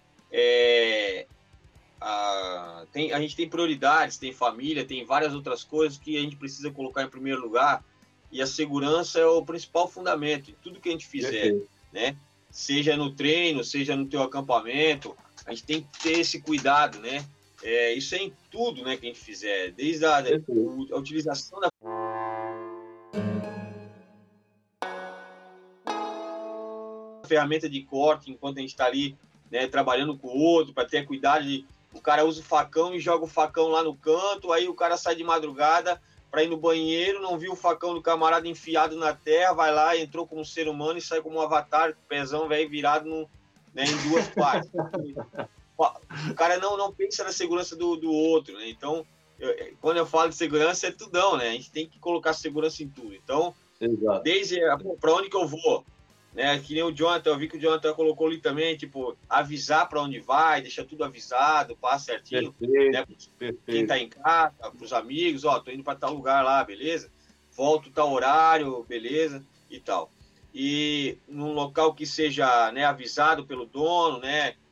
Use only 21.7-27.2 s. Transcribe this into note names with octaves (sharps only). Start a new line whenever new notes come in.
A2 F4
G#2 F#3 G#3 A3
G#5
F#3
A3 E4 G#4